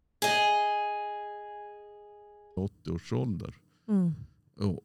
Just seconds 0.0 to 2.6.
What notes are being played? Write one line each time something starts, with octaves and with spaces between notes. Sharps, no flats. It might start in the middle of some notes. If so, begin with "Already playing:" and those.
G#4 D#5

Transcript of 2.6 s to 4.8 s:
80 års ålder. Mm. Och,